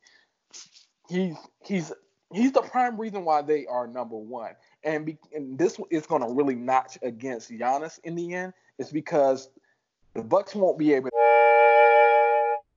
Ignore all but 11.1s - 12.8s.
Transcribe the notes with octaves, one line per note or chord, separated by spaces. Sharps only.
A#4 D5 G#5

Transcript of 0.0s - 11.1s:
He's he's he's the prime reason why they are number one. And, be, and this is going to really notch against Giannis in the end. It's because the Bucks won't be able